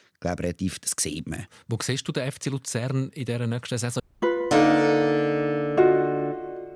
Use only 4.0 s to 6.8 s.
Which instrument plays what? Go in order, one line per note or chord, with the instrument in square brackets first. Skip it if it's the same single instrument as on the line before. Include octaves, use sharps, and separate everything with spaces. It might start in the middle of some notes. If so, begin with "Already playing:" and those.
[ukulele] F4 B4
[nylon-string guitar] D3 A#3 D#4
[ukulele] F4 F#4 D#5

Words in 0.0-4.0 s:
glaube relativ, das sieht man. Wo siehst du den FC Luzern in dieser nächsten Saison?